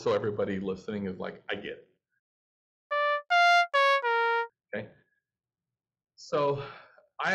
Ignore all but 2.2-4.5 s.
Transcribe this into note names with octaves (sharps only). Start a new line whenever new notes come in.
D5
F5
C#5
A#4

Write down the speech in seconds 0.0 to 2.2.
so everybody listening is like, I get it.